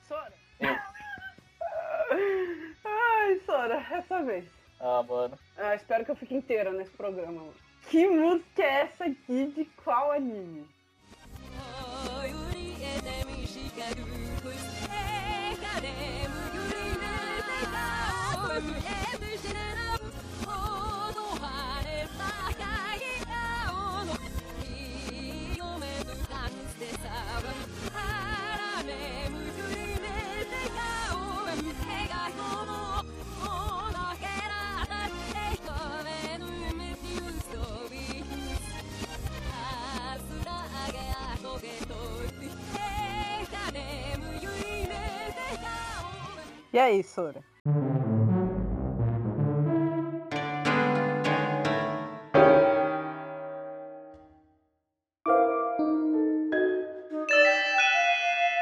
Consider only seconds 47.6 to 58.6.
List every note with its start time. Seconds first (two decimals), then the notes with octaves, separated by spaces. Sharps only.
47.65 D3
47.81 C3
48.03 A2
48.29 F#3
48.45 G#1
48.71 C2
48.99 A#2
49.24 G#2
49.38 D3
49.66 E4
50.31 D3 D5
50.65 D3 G3 G#3 B3 D4 G#4
50.95 F4
51.24 D3 D#3 G#3 G#4 C#5
51.65 A3 E4 A#4
52.34 D#3 C#4 E4 G4
55.26 E4 A#4 C5 F5 D6
55.79 D#4
56.13 A4
56.52 F#4 D#5 G#6
57.11 D#4
57.29 D5 E6 A6 E7
57.45 G5 B6
57.78 F#6 D#7
57.93 F5